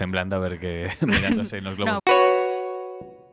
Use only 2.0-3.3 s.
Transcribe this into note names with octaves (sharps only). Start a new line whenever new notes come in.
F#4 B4 C#5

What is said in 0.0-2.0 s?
temblando a ver que mirándose en los globos no,